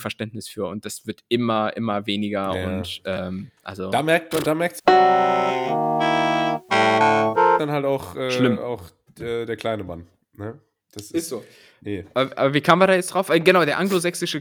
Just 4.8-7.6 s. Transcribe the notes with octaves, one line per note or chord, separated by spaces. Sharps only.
C3 F#3 G3 F#4 E6
D#3 A#3
E4
A2 G3 A3 C#6
D3
F3 A4 A#4 C5